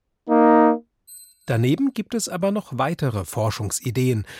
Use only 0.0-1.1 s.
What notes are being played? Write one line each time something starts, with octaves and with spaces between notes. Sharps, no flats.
A#3 D#4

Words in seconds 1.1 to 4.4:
Daneben gibt es aber noch weitere Forschungsideen,